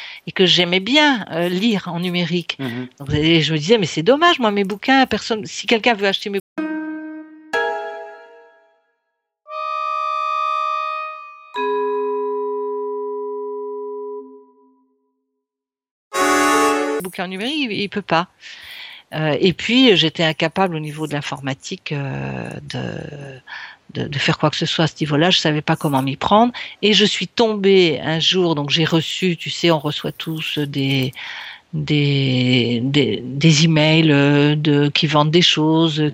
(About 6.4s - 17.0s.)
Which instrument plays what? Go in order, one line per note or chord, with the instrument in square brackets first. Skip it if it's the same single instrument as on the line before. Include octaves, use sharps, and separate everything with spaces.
[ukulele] D#4
[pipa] G#4 A#4 E5 G#5
[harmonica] D#5 D6
[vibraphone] C4 G#4 B5
[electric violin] D4 F#4 [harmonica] G#4 C#5 E5
[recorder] A4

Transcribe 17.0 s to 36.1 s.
bouquins en numérique, il, peut pas. Euh, et puis j'étais incapable au niveau de l'informatique de, de, de, faire quoi que ce soit à ce niveau-là. Je savais pas comment m'y prendre. Et je suis tombée un jour, donc j'ai reçu, tu sais, on reçoit tous des des, des, des emails euh, de, qui vendent des choses, mhm.